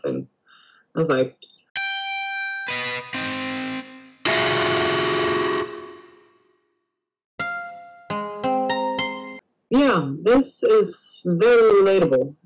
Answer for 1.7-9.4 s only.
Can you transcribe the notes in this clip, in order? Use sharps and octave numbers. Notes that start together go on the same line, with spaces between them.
G5
B4 D#5
C4 D#4
F4 F#4 G#4 E5
F5
G#3
C4
A#5
C6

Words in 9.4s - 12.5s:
yeah, this is very relatable.